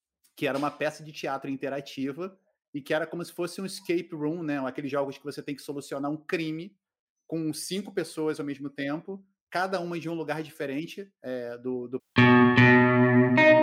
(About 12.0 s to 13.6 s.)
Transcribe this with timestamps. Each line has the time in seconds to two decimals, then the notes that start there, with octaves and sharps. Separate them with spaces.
12.18 B2
12.58 B2
13.38 D#4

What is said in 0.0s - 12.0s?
que era uma peça de teatro interativa e que era como se fosse um escape room, né? Aqueles jogos que você tem que solucionar um crime com cinco pessoas ao mesmo tempo, cada uma de um lugar diferente é, do, do